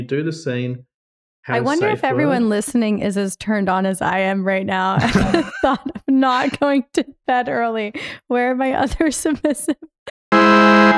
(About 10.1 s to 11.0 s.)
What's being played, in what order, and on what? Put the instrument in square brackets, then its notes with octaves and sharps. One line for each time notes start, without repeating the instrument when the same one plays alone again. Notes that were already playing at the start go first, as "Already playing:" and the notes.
[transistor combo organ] G#3 E4 C5